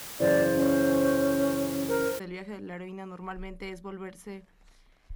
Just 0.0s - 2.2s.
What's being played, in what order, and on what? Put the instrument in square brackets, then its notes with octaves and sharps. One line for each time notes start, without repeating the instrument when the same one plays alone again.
[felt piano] F#2 C#3 E3 [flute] C5 [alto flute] D5
[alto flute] C#4
[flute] A#4 [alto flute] C5